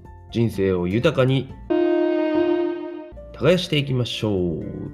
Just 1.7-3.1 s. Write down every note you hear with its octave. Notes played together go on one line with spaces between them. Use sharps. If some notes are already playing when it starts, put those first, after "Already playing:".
Already playing: D#4 F4
F4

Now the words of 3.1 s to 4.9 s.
耕していきましょう。